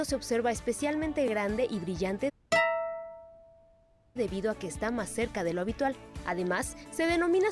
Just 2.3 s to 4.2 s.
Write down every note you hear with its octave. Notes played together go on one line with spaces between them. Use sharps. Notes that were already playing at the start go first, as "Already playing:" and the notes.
E5 A#5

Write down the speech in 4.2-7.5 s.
debido a que está más cerca de lo habitual. Además, se denomina